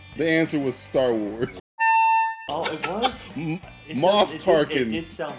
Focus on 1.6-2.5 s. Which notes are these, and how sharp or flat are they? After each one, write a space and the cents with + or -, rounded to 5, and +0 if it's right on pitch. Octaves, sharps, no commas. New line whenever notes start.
A5 +30